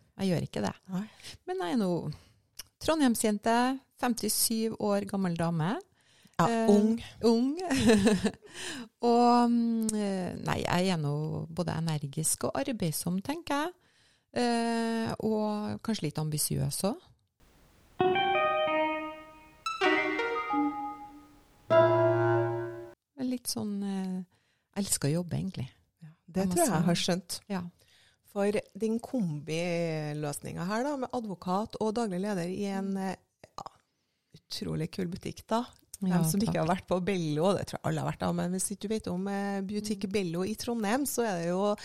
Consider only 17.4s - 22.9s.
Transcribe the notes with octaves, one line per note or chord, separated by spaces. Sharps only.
F#4
G5
D#5
D#4
E6
D#4 F#4 G4 B6 D7 F7
C7
A#4
D#6
D4 G#5
A#2 E4 F5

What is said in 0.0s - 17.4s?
Jeg gjør ikke det. Nei. Men jeg er nå trondheimsjente, 57 år gammel dame. Ja, Eh, ung. Ung. og mm, eh, Nei, jeg er nå både energisk og arbeidsom, tenker jeg. Eh, og kanskje litt ambisiøs òg.